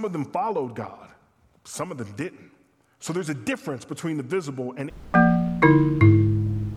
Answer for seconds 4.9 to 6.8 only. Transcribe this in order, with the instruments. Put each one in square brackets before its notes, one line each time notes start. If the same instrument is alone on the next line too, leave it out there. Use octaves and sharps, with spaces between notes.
[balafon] F3 A#3
D3 D#4 E4
[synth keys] G#2 [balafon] E4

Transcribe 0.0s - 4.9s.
of them followed God, some of them didn't. So there's a difference between the visible and